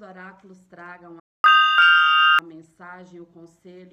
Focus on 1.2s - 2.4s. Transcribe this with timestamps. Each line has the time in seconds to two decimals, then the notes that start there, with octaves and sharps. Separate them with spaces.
1.44 D#6 G6 F7
1.78 F6 F7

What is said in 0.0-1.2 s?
oráculos tragam